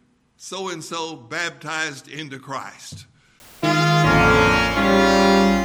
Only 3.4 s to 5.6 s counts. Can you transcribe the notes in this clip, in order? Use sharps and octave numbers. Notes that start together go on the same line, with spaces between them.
D#3 G#3 F4
A1 F2 D3 A#3 C#4
G#2 G3 C#4 F4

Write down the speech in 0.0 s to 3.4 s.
so and so baptized into Christ,